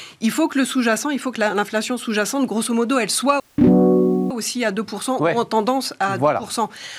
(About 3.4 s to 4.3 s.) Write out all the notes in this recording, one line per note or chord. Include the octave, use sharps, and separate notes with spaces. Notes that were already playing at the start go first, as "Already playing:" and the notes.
F#3 B3 D4 F#4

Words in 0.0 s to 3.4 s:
il faut que le sous-jacent, il faut que la- l'inflation sous-jacente, grosso modo, elle soit